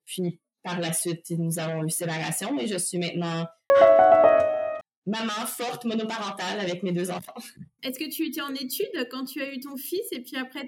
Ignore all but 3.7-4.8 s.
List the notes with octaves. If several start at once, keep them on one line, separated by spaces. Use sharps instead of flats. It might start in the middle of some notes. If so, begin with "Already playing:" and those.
Already playing: C#5
E5
F#5
E5
D#5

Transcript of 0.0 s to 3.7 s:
Puis par la suite, nous avons eu séparation et je suis maintenant